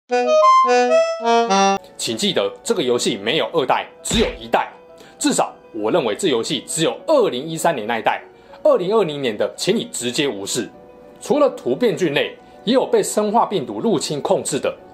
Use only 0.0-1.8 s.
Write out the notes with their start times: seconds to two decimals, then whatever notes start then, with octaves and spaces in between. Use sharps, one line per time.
0.12 B3
0.26 D#5
0.42 C6
0.66 B3
0.89 E5
1.22 A#3
1.49 G3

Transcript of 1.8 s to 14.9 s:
请记得这个游戏没有二代，只有一代。至少我认为这游戏只有二零一三年那一代，二零二零年的，请你直接无视。除了突变菌类。也有被生化病毒入侵控制的，